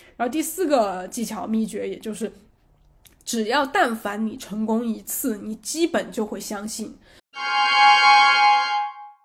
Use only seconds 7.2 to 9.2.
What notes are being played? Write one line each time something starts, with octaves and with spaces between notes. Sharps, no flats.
G#5 C6 C#6 F6 G6